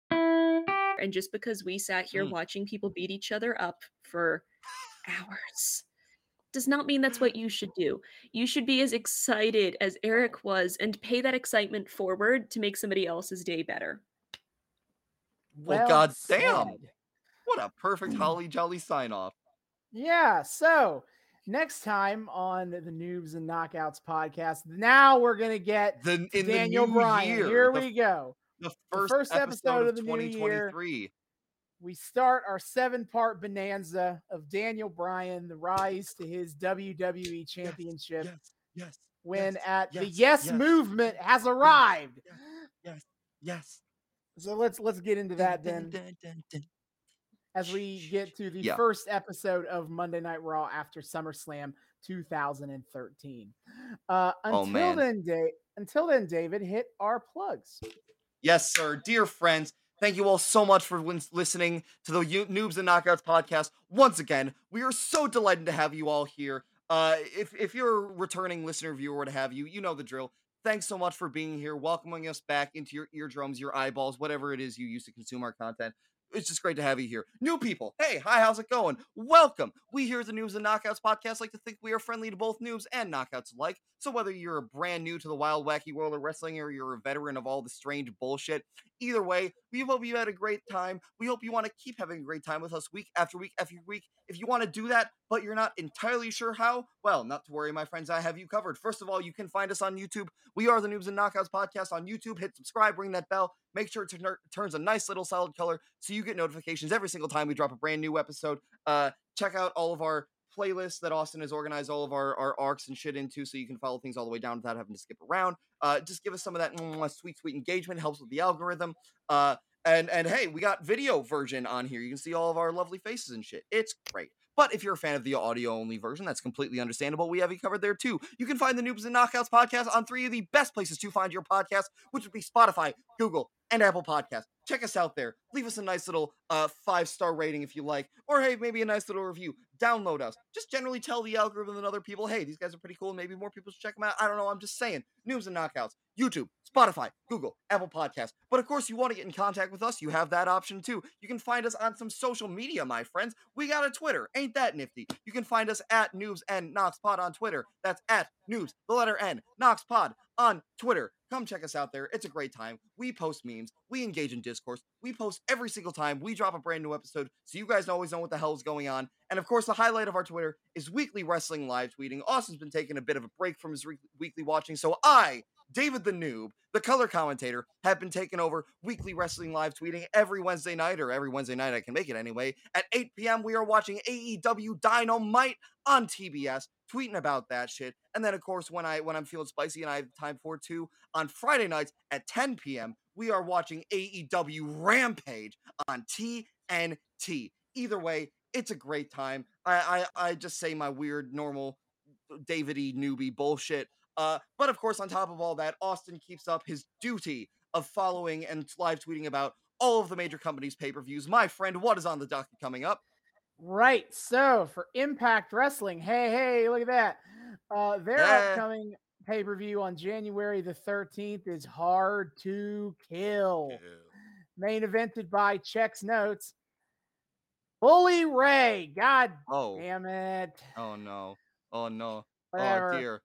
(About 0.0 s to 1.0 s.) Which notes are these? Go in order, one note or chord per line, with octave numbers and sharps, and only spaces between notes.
E4
G4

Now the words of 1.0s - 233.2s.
And just because we sat here Mm. watching people beat each other up for hours does not mean that's what you should do. You should be as excited as Eric was and pay that excitement forward to make somebody else's day better. Well, god said. damn. What a perfect holly jolly sign off. Yeah. So next time on the Noobs and Knockouts podcast, now we're gonna get The in Daniel the Bryan. year, Here the, we go. the The first, first episode, episode of the new year. 2023. We start our seven-part bonanza of Daniel Bryan, the rise to his WWE championship, Yes, yes, when yes, at the yes, Yes, yes, movement has arrived. yes. Yes. So let's let's get into that then. dun, dun, dun. As we get to the Yeah. first episode of Monday Night Raw after SummerSlam 2013. Uh, until Oh, man. then. Until then, David, hit our plugs. Yes, sir. Dear friends, thank you all so much for listening to the Noobs and Knockouts podcast. Once again, we are so delighted to have you all here. Uh, if, if you're a returning listener, viewer, what have you, you know the drill. Thanks so much for being here, welcoming us back into your eardrums, your eyeballs, whatever it is you use to consume our content. It's just great to have you here. New people, hey, hi, how's it going? Welcome. We here at the Noobs and Knockouts podcast like to think we are friendly to both noobs and knockouts alike. So whether you're brand new to the wild, wacky world of wrestling or you're a veteran of all the strange bullshit, either way, we hope you had a great time. We hope you want to keep having a great time with us week after week after week. If you want to do that, but you're not entirely sure how, well, not to worry, my friends, I have you covered. First of all, you can find us on YouTube. We are the Noobs and Knockouts podcast on YouTube. Hit subscribe, ring that bell. Make sure it turn- turns a nice little solid color so you get notifications every single time we drop a brand new episode. Uh, check out all of our playlists that Austin has organized all of our, our arcs and shit into so you can follow things all the way down without having to skip around. Uh, just give us some of that mwah, sweet, sweet engagement. Helps with the algorithm. Uh, and and hey, we got video version on here. You can see all of our lovely faces and shit. It's great. But if you're a fan of the audio only version, that's completely understandable. We have you covered there too. You can find the Noobs and Knockouts podcast on three of the best places to find your podcast, which would be Spotify, Google, and Apple Podcasts. Check us out there. Leave us a nice little uh, five star rating if you like, or hey, maybe a nice little review. Download us. Just generally tell the algorithm and other people, hey, these guys are pretty cool. Maybe more people should check them out. I don't know. I'm just saying. Noobs and Knockouts, YouTube, Spotify, Google, Apple Podcasts. But of course, you want to get in contact with us, you have that option too. You can find us on some social media, my friends. We got a Twitter. Ain't that nifty? You can find us at Noobs and Knoxpod on Twitter. That's at Noobs, the letter N, Knoxpod on Twitter. Come check us out there. It's a great time. We post memes. We engage in discourse. We post every single time we drop a brand new episode, so you guys always know what the hell is going on. And of course, the highlight of our Twitter is weekly wrestling live tweeting. Austin's been taking a bit of a break from his re- weekly watching, so I, David the Noob, the color commentator, have been taking over weekly wrestling live tweeting every Wednesday night, or every Wednesday night I can make it anyway. At 8 p.m., we are watching AEW Dynamite on TBS, tweeting about that shit. And then, of course, when I when I'm feeling spicy and I have time for it too, on Friday nights at 10 p.m., we are watching AEW Rampage on TNT. Either way, it's a great time. I I, I just say my weird normal David Davidy newbie bullshit. Uh, but of course, on top of all that, Austin keeps up his duty of following and live tweeting about all of the major companies' pay per views. My friend, what is on the docket coming up? Right. So for Impact Wrestling, hey, hey, look at that. Uh, their Yeah. upcoming pay per view on January the 13th is Hard to Kill. Main evented by Chex Notes. Bully Ray. God Oh, damn it. oh no, oh no, Whatever. oh dear.